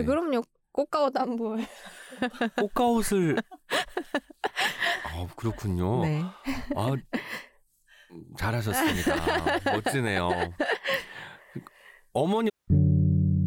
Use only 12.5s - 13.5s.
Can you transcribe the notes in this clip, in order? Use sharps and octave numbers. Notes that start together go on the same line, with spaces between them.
F#2 D3 F#3